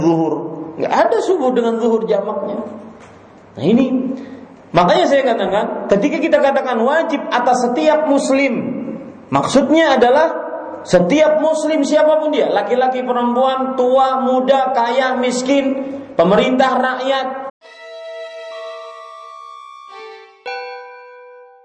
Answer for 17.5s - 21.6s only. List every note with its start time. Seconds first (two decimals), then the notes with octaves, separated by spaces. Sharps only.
17.62 A#4 E5
18.51 C#6 D6
19.89 G4 A4
20.46 B4 G5